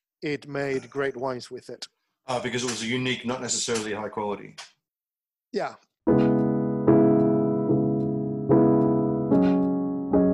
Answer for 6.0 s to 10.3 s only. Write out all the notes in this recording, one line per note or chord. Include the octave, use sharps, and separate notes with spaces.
C#3 G#3 B3 E4
C#3 G#3 B3 E4
C#3 G#3 B3 E4
C#3 G#3 B3 E4
F#3 C#4 G#4 D#5
F#3 C#4 G#4 D#5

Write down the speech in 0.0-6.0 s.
it made great wines with it. Uh, because it was a unique, not necessarily high quality. Yeah,